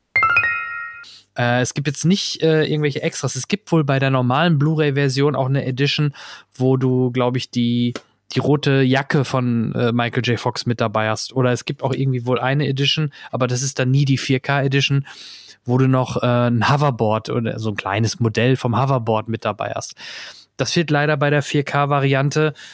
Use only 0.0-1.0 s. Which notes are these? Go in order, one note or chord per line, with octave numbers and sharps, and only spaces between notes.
C7
E6
F6
D#7
A#6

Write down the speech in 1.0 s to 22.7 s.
Äh, es gibt jetzt nicht äh, irgendwelche Extras. Es gibt wohl bei der normalen Blu-ray-Version auch eine Edition, wo du, glaube ich, die die rote Jacke von äh, Michael J. Fox mit dabei hast. Oder es gibt auch irgendwie wohl eine Edition, aber das ist dann nie die 4K Edition, wo du noch äh, ein Hoverboard oder so ein kleines Modell vom Hoverboard mit dabei hast. das fehlt leider bei der 4K-Variante,